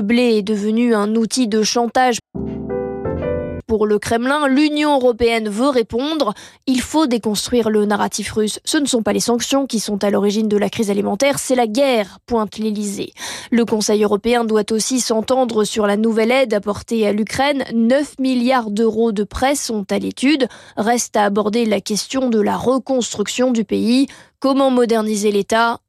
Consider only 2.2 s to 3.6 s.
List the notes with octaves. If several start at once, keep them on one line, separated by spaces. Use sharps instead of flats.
D2 C3 E3 G3
G4 B4
F1 E2 D3 F3 A4 C5
C5
B4 D5